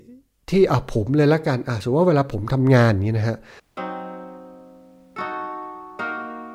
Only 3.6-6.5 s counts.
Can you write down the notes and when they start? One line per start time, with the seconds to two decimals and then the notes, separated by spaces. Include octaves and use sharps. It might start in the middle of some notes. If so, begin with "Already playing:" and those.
3.77 F#3 C4 D#4
5.16 D#4 F#4 A4
5.99 A#3 D#4 F#4 A#4